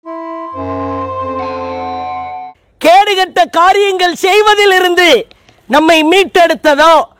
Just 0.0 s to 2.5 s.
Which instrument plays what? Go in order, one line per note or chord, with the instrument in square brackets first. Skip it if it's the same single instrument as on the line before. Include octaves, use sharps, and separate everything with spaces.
[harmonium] E4 [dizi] C6
[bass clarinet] F#2 [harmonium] C5
[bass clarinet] F2
[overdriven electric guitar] F#5 A5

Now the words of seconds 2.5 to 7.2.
கேடுகட்ட காரியங்கள் செய்வதிலிருந்து நம்மை மீட்டெடுத்ததோ